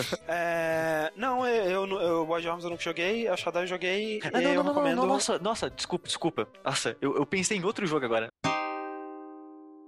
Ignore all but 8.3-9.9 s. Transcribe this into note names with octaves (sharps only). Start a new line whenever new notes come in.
D#4 G4 C5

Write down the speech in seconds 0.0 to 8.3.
é, não, eu, eu, eu Wild Arms eu nunca joguei, El Shaddai eu joguei Ah, e não, eu não, não, recomendo. não, nossa, nossa, desculpa, desculpa. Nossa, eu, eu pensei em outro jogo agora.